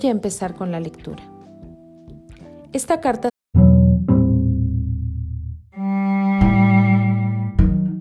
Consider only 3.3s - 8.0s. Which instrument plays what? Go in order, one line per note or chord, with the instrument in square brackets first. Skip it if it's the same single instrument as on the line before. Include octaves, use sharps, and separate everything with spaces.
[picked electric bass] E2 B2 E3 F#3
D#1 A2 G3 C4
[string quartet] G3
[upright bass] A2
D#3 F#3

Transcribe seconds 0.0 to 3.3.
a empezar con la lectura. Esta carta